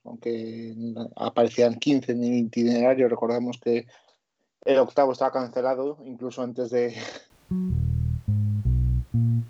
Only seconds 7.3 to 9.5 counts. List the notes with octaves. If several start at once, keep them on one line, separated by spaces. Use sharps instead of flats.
F#3
D#1
G#2
B1
A#2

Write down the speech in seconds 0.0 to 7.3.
aunque aparecían 15 en el itinerario. Recordemos que el octavo estaba cancelado, incluso antes de,